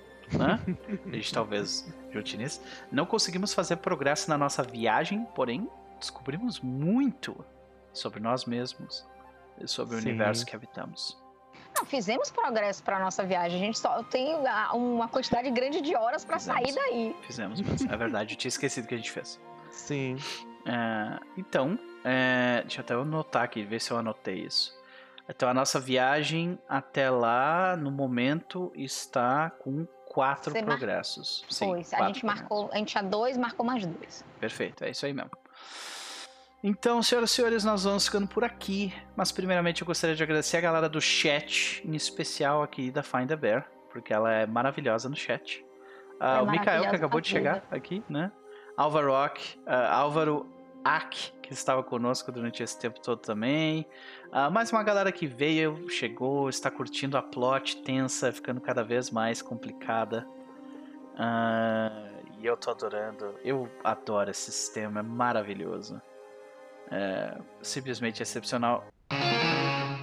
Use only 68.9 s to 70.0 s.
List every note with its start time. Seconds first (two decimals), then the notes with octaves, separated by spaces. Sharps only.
69.12 C#3
69.21 F4
69.31 A#3
69.41 E3
69.51 C#3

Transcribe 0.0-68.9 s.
né? a gente talvez junte nisso. Não conseguimos fazer progresso na nossa viagem, porém descobrimos muito sobre nós mesmos e sobre Sim. o universo que habitamos. Não, fizemos progresso para nossa viagem. A gente só tem uma quantidade grande de horas para sair daí. Fizemos mesmo. É verdade. Eu tinha esquecido que a gente fez. Sim. É, então, é, deixa eu até anotar aqui, ver se eu anotei isso. Então, a nossa viagem até lá, no momento, está com quatro Você progressos. Mar... Sim, Foi. A gente marcou, a gente tinha dois, marcou mais dois. Perfeito, é isso aí mesmo. Então, senhoras e senhores, nós vamos ficando por aqui. Mas primeiramente eu gostaria de agradecer a galera do chat, em especial aqui da Find a Bear, porque ela é maravilhosa no chat. Uh, o Mikael, que acabou de chegar aqui, né? Álvaro Ock, uh, Álvaro Ak, que estava conosco durante esse tempo todo também. Uh, mais uma galera que veio, chegou, está curtindo a plot tensa, ficando cada vez mais complicada. Uh, e eu tô adorando. Eu adoro esse sistema, é maravilhoso é, simplesmente excepcional.